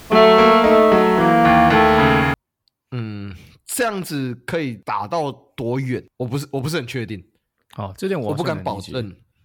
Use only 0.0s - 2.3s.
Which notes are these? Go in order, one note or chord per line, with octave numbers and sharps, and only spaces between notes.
F#3 A3
A#3
A3 D#4
F#3
E3 A#3
D#2
D#2 A3
C#3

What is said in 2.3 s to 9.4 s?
嗯，这样子可以打到多远？我不是我不是很确定。哦，这点我，我不敢保证。